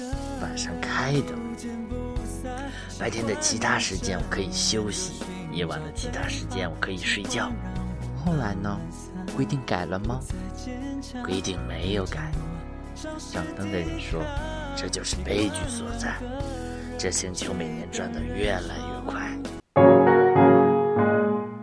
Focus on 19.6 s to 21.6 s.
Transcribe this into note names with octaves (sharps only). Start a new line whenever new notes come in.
C#3 F#3 A#3 G#4 C#5
F#4 A#4
C#3 F#3 A#3 G#4
A#2 G#3